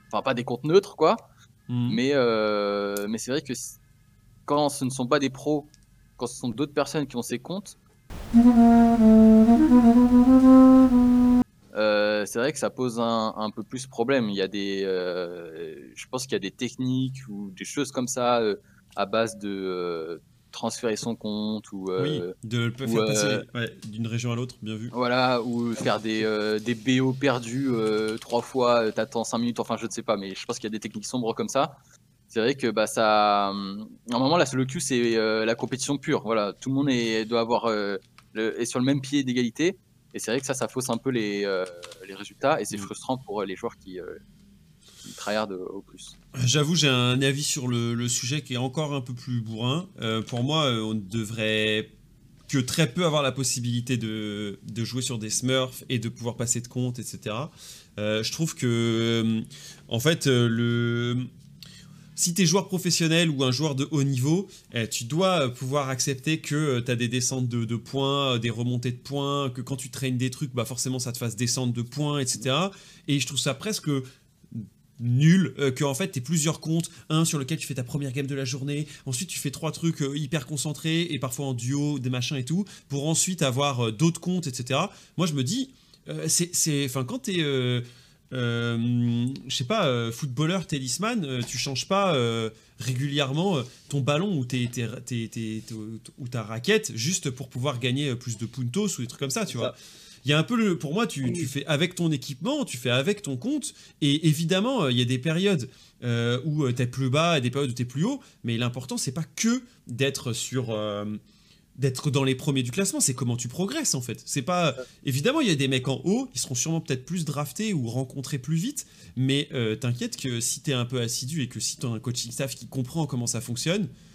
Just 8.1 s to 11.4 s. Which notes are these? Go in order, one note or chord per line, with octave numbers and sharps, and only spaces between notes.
A#3
B3
A#3
A3
A#3
D#4
B3
A#3
B3
B3
C4
C4
B3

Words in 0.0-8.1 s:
enfin, pas des comptes neutres, quoi. Mhm. Mais, euh, mais c'est vrai que quand ce ne sont pas des pros, quand ce sont d'autres personnes qui ont ces comptes,